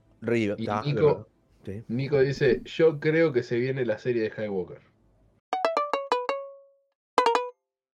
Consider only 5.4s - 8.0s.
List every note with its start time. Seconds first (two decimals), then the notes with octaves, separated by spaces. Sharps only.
5.53 F#5
5.65 E5
5.77 D5
5.93 C#5
6.12 B4
6.29 C#5
7.18 B4
7.26 A#4
7.35 B4